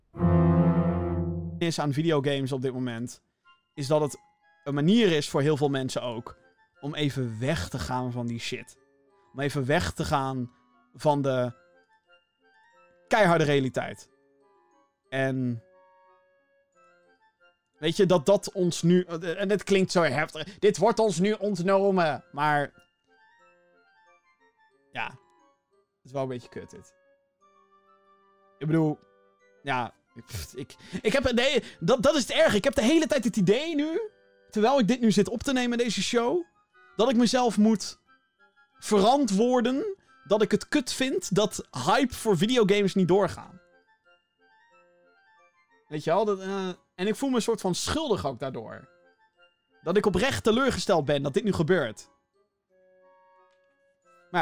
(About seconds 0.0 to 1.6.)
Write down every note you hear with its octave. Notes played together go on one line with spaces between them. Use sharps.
F2 E3 F3